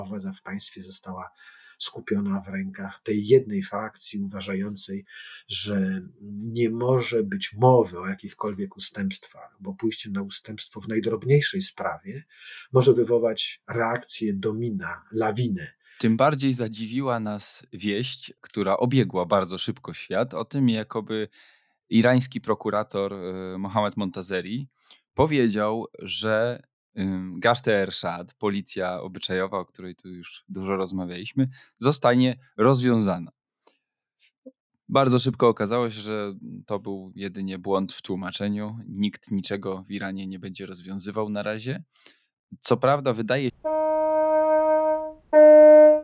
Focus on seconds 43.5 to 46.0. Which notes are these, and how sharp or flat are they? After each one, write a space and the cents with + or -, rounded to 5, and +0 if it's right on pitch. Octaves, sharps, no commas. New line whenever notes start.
D#4 +0
D#4 -40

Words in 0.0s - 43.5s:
władza w państwie została skupiona w rękach tej jednej frakcji uważającej, że nie może być mowy o jakichkolwiek ustępstwach, bo pójście na ustępstwo w najdrobniejszej sprawie może wywołać reakcję domina, lawinę. Tym bardziej zadziwiła nas wieść, która obiegła bardzo szybko świat, o tym, jakoby irański prokurator y, Mohamed Montazeri powiedział, że Gaszte Ershad, policja obyczajowa, o której tu już dużo rozmawialiśmy, zostanie rozwiązana. Bardzo szybko okazało się, że to był jedynie błąd w tłumaczeniu. Nikt niczego w Iranie nie będzie rozwiązywał na razie. Co prawda, wydaje